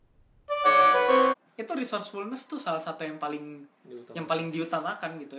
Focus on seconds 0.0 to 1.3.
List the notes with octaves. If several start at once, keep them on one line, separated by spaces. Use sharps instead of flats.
D5
C#5 F#5 D6
B4
C4 C#6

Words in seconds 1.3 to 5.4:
Itu resourcefulness tuh salah satu yang paling Diutamakan. yang paling diutamakan gitu.